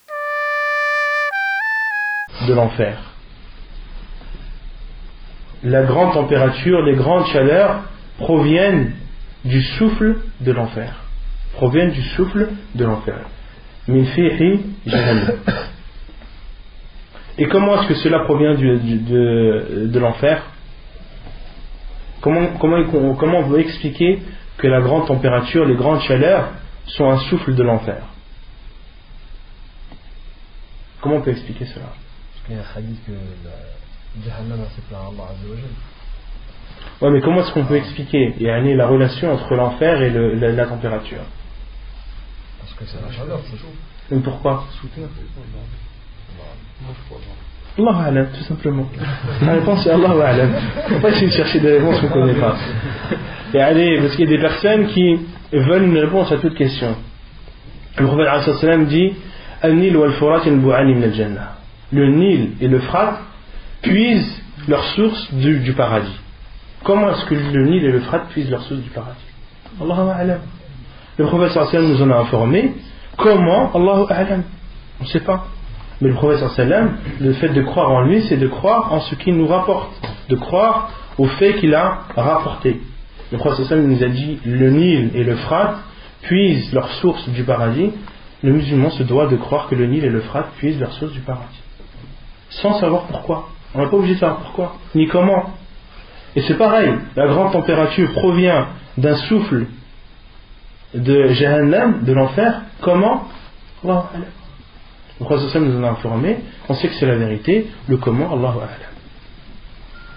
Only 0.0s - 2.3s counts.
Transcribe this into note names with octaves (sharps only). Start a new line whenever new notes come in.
D5
G5
A5
G#5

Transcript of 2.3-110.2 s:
de l'enfer. La grande température, les grandes chaleurs proviennent du souffle de l'enfer. Proviennent du souffle de l'enfer. Et comment est-ce que cela provient du- du- de, de l'enfer comment, comment, comment on veut expliquer que la grande température, les grandes chaleurs sont un souffle de l'enfer Comment on peut expliquer cela Parce qu'il y a un hadith que Jahannam plein Allah. Ouais, mais comment est-ce qu'on peut expliquer yani, la relation entre l'enfer et le- la, la température Parce que c'est la chaleur, c'est chaud. Et pourquoi? Sous terre, Allah A'lam, tout simplement. La réponse c'est Allah A'lam. Faut pas essayer de chercher des réponses qu'on ne connaît pas. Et allez, parce qu'il y a des personnes qui veulent une réponse à toute question. Le prophète dit al-Jannah. Le Nil et le Frat puisent leur source du, paradis. Comment est-ce que le Nil et le Frat puisent leur source du paradis? Allahu A'lam. Le prophète nous en a informé. Comment? Allahu A'lam. On ne sait pas. Mais le prophète sallam, le fait de croire en lui, c'est de croire en ce qu'il nous rapporte, de croire au fait qu'il a rapporté. Le prophète sallam nous a dit le Nil et le Frat puisent leur source du paradis. Le musulman se doit de croire que le Nil et le Frat puisent leur source du paradis. Sans savoir pourquoi. On n'est pas obligé de savoir pourquoi, ni comment. Et c'est pareil, la grande température provient d'un souffle de Jahannam, de l'enfer. Comment? Le prophète nous en a informé, on sait que c'est la vérité, le comment, Allahu A'lam.